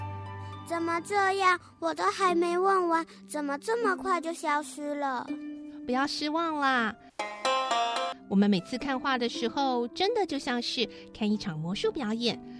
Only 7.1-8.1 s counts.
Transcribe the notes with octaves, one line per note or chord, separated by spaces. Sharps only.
G#3
C4
A#3
C4